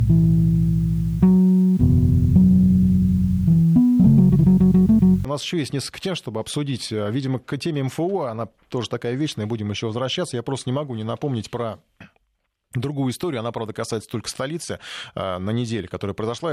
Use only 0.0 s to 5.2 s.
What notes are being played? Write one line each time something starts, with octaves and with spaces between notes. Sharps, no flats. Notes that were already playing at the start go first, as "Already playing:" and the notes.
Already playing: B1 A2
E3
F#3
F#1 E2 B2
F#3
E3
B3
F#3
F#1 F#2 C#3 A3
F#3
F#3
E3
F#3
F#3
F#3
A3
F#3